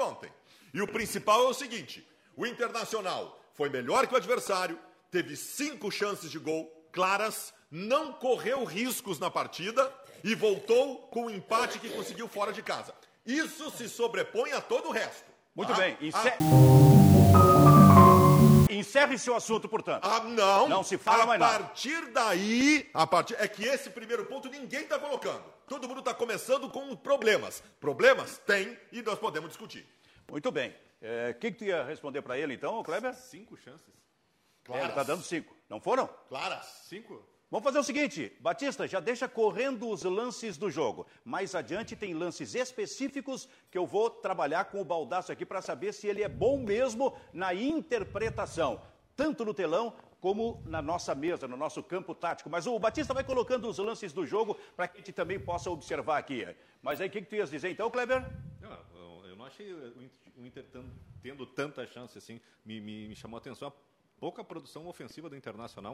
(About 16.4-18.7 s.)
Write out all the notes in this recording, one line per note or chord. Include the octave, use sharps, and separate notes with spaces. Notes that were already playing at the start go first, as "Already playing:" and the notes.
Already playing: D#3
C3
D3
G2
G#1
F#3 D#6
D3
D6
G2
C#6
F#3 C6
D3
D2